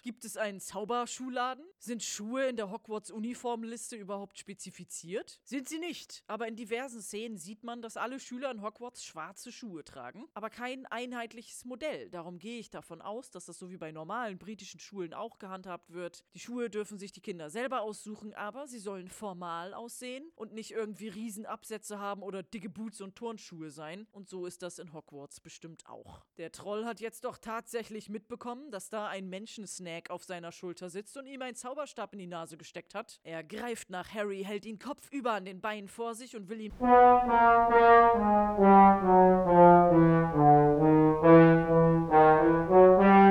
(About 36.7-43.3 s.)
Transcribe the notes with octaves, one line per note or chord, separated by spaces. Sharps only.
B3
A#3
A#3
G#3
G3
F#3
F3
E3
D3
D#3
E3
E3
D#3
E3
F#3
G3